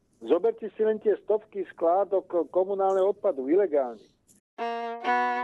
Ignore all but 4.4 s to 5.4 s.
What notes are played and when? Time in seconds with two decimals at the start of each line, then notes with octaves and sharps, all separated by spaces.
4.58 A#3
5.01 B3 F#4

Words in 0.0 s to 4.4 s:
Zoberte si len tie stovky skládok komunálneho odpadu, ilegálnych.